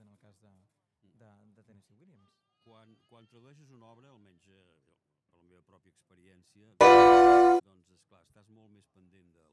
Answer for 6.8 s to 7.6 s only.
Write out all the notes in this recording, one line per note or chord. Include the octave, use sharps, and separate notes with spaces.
F4 B4 D5 F#5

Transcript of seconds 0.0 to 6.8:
en el cas de, mm. de, de Tennessee Williams. Quan, quan tradueixes una obra, almenys eh, per la meva pròpia experiència,